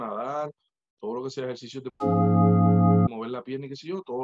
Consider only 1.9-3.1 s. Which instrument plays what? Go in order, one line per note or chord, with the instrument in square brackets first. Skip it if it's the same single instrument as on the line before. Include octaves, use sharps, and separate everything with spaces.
[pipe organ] G#2 F3 A#3 C#4 G#4